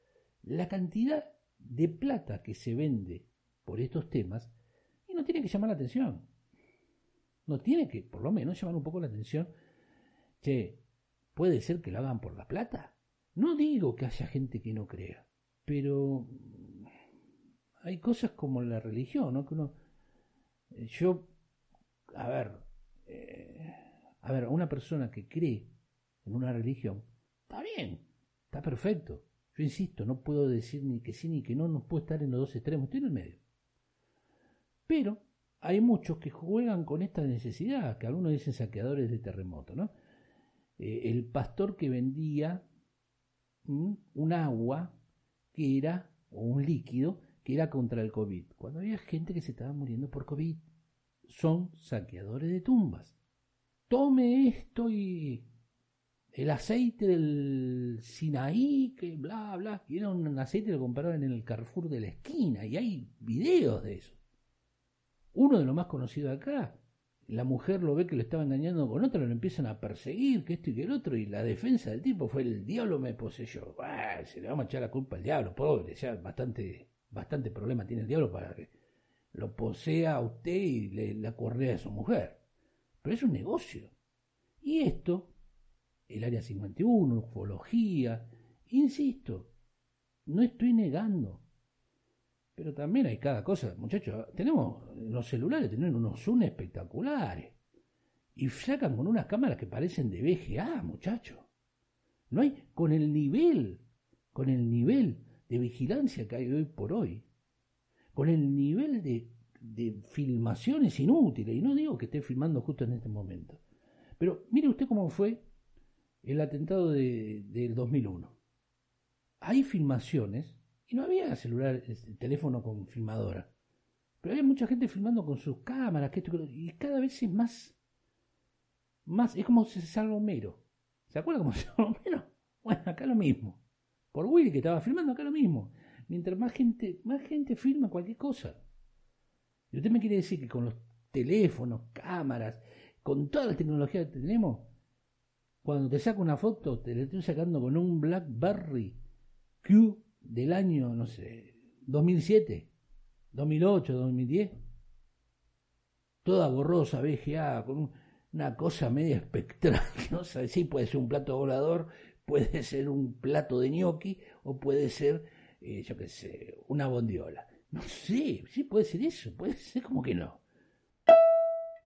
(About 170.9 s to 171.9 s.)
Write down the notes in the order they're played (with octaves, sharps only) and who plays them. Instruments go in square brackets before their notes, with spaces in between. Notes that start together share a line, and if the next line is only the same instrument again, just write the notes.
[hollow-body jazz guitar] E5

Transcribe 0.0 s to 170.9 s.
La cantidad de plata que se vende por estos temas y no tiene que llamar la atención. No tiene que, por lo menos, llamar un poco la atención. Che, ¿puede ser que lo hagan por la plata? No digo que haya gente que no crea, pero hay cosas como la religión, ¿no? Que uno, eh, yo, a ver, eh, a ver, una persona que cree en una religión, está bien, está perfecto. Yo insisto, no puedo decir ni que sí ni que no, no puedo estar en los dos extremos, estoy en el medio. Pero hay muchos que juegan con esta necesidad, que algunos dicen saqueadores de terremoto, ¿no? Eh, el pastor que vendía un agua que era, o un líquido, que era contra el COVID, cuando había gente que se estaba muriendo por COVID. Son saqueadores de tumbas. Tome esto y el aceite del Sinaí, que bla, bla, y era un aceite que lo compraban en el Carrefour de la esquina, y hay videos de eso. Uno de los más conocidos acá, la mujer lo ve que lo estaba engañando con otro, lo empiezan a perseguir, que esto y que el otro, y la defensa del tipo fue el diablo me poseyó. se le vamos a echar la culpa al diablo, pobre, ya bastante bastante problema tiene el diablo para que lo posea a usted y le, la correa a su mujer. Pero es un negocio. Y esto, el área 51, ufología, insisto, no estoy negando. Pero también hay cada cosa, muchachos, tenemos los celulares, tienen unos zoom espectaculares. Y sacan con unas cámaras que parecen de VGA, muchachos. No hay, con el nivel, con el nivel de vigilancia que hay hoy por hoy, con el nivel de, de filmaciones inútiles, y no digo que esté filmando justo en este momento, pero mire usted cómo fue el atentado de, del 2001. Hay filmaciones, y no había celular, este, teléfono con filmadora, pero había mucha gente filmando con sus cámaras, que y cada vez es más, más, es como salga Homero. ¿Se acuerda cómo se salga Homero? Bueno, acá lo mismo por Willy que estaba filmando acá lo mismo. Mientras más gente, más gente filma cualquier cosa. Y usted me quiere decir que con los teléfonos, cámaras, con toda la tecnología que tenemos, cuando te saco una foto, te la estoy sacando con un BlackBerry Q del año, no sé, 2007, 2008, 2010. Toda borrosa, VGA, con una cosa media espectral, no sé si puede ser un plato volador, puede ser un plato de gnocchi o puede ser, eh, yo qué sé, una bondiola. No sé, sí puede ser eso, puede ser como que no.